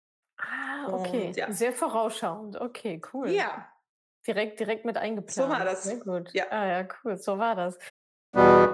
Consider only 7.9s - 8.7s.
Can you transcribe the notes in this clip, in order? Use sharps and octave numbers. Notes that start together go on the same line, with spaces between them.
E2 B2 G3 B3